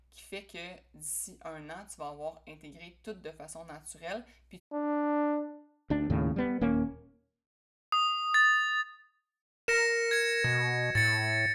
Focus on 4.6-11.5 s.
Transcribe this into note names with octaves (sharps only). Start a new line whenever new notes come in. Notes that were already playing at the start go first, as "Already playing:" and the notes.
D4
D2 D4
D#2 A2 C#3
G3 B3
D#1 A#3 C#4
D#6
A6
A#4 A#6 C#7 E7
G#6 C#7
B2
A2 A6 C#7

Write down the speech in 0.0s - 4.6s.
qui fait que d'ici un an, tu vas avoir intégré tout de façon naturelle, puis